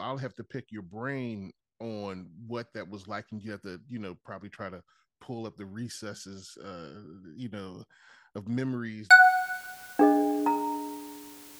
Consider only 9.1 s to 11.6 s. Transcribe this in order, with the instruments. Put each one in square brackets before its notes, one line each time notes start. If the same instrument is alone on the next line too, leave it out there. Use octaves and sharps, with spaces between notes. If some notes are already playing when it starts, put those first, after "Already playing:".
[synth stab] F#5
[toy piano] D4 G#4 D#5
A#5